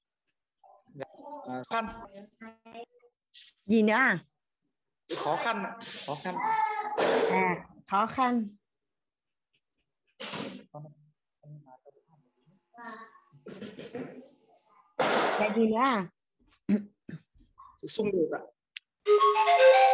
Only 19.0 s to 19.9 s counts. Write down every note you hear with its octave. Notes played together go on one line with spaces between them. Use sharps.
G#4
C#6
A5
F5
C5
G5